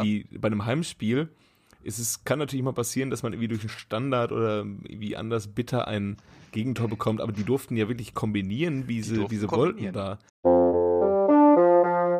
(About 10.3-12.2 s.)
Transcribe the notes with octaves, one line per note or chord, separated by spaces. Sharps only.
F2
F2
G3
D4
F3
F3